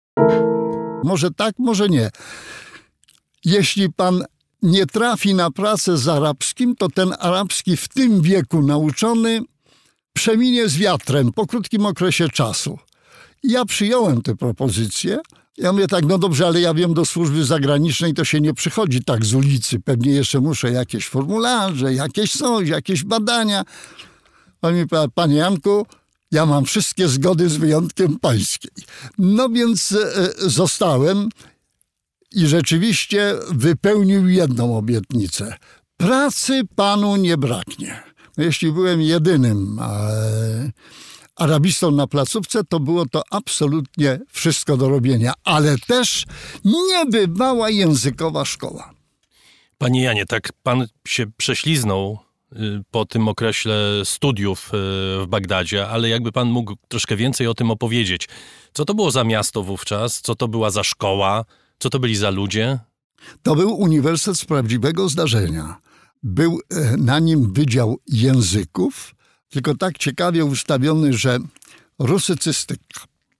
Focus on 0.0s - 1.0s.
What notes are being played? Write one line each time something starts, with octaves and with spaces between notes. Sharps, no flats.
E3 A3 E4 A#4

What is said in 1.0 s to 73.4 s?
Może tak, może nie. Jeśli pan nie trafi na pracę z arabskim, to ten arabski w tym wieku nauczony przeminie z wiatrem po krótkim okresie czasu. Ja przyjąłem tę propozycję, Ja mówię tak, no dobrze, ale ja wiem, do służby zagranicznej to się nie przychodzi tak z ulicy. Pewnie jeszcze muszę jakieś formularze, jakieś coś, jakieś badania. On mi panie Janku, ja mam wszystkie zgody z wyjątkiem pańskiej. No więc e, zostałem i rzeczywiście wypełnił jedną obietnicę. Pracy panu nie braknie. No, Jeśli byłem jedynym e, arabistą na placówce, to było to absolutnie wszystko do robienia, ale też niebywała językowa szkoła. Panie Janie, tak pan się prześliznął y, po tym okresie studiów y, w Bagdadzie, ale jakby pan mógł troszkę więcej o tym opowiedzieć. Co to było za miasto wówczas? Co to była za szkoła? Co to byli za ludzie? To był uniwersytet z prawdziwego zdarzenia. Był e, na nim wydział języków, tylko tak ciekawie ustawiony, że rusycystyka,